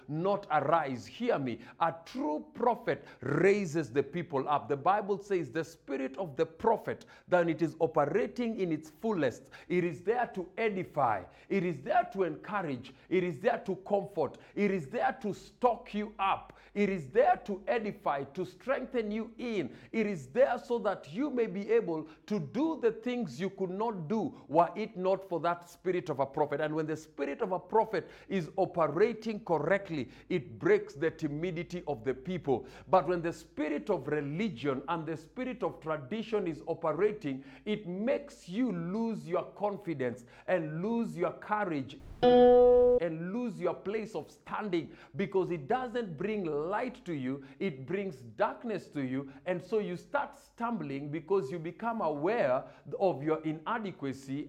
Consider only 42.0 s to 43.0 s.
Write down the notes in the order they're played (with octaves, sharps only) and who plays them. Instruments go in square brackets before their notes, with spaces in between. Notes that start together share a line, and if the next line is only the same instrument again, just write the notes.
[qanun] B3